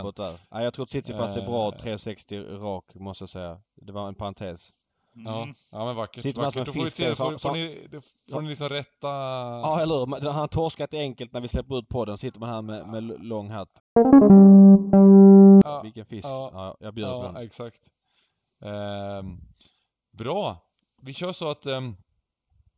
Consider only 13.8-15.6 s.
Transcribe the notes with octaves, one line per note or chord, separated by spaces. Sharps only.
A#3
C4
C#4
G#3
G3
G3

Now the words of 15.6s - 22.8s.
Ja. Vilken fisk. Ja. Ja, jag bjuder på Ja, den. exakt. Ehm, bra. Vi kör så att... ehm,